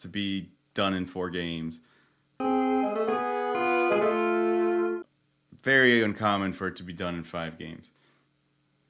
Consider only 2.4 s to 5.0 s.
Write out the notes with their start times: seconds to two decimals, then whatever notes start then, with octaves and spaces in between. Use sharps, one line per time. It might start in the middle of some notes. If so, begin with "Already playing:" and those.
Already playing: C4 G#4
2.83 G#3
2.95 A3
3.08 B3 G#4
3.55 F4
3.91 G#3 G#4
4.01 A3 F4